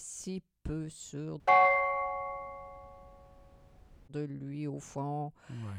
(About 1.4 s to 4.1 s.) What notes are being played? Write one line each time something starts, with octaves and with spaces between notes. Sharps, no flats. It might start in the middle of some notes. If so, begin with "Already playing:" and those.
C#5 F#5 G#5 C#6 C7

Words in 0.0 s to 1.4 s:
si peu sûr